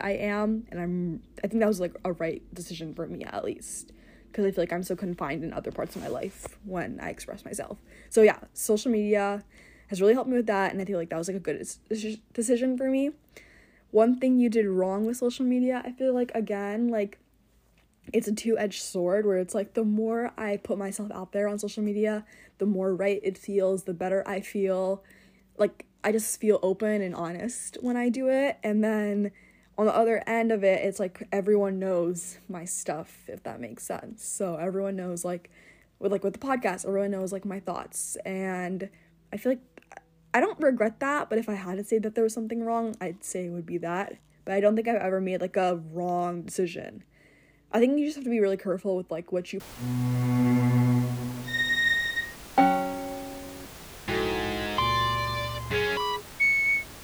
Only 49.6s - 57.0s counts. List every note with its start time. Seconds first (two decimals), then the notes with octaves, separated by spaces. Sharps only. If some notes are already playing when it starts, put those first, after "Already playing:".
49.81 B2
51.49 A#6
52.58 F#3 C#4 G5
54.08 A#1 G#2 E4 F#4 A4 G5
54.78 C#2 A#2 D5 G#5 C6
55.71 F#2 C#4 G#4
55.97 B5 C#6 D6
56.40 C#7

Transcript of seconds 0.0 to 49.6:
I am. And I'm, I think that was like a right decision for me at least. Because I feel like I'm so confined in other parts of my life when I express myself. So yeah, social media has really helped me with that. And I feel like that was like a good decision for me. One thing you did wrong with social media, I feel like again, like it's a two-edged sword where it's like the more I put myself out there on social media, the more right it feels, the better I feel. Like I just feel open and honest when I do it. And then on the other end of it, it's like everyone knows my stuff, if that makes sense. So everyone knows like with like with the podcast, everyone knows like my thoughts. And I feel like I don't regret that, but if I had to say that there was something wrong, I'd say it would be that. But I don't think I've ever made like a wrong decision. I think you just have to be really careful with like what you